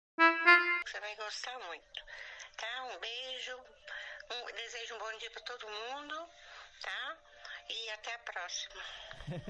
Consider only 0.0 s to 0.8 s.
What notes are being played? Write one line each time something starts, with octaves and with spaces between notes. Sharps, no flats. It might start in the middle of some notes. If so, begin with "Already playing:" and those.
E4
F4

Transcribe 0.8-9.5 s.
que você vai gostar muito, tá? Um beijo, um, desejo um bom dia para todo mundo, tá? E até a próxima.